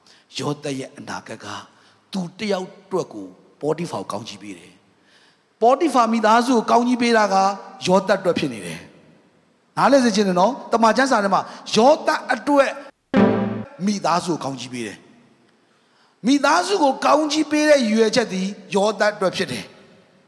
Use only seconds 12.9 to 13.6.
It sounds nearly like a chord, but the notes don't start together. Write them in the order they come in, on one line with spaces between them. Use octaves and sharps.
C4 G3 A2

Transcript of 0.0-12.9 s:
ယောသက်ရဲ့အနာဂတ်ကသူတယောက်တွက်ကိုပေါ်တီဖာကိုကောင်းကြီးပေးတယ်ပေါ်တီဖာမိသားစုကိုကောင်းကြီးပေးတာကယောသက်အတွက်ဖြစ်နေတယ်နားလဲစေချင်တယ်နော်တမန်ကျမ်းစာထဲမှာယောသက်အတွက်